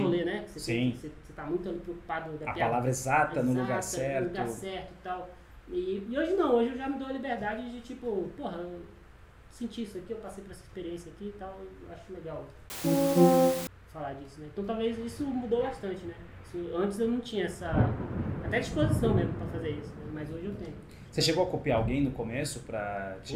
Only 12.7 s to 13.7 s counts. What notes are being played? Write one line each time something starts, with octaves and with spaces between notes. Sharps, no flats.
E3 C#4
F3 C4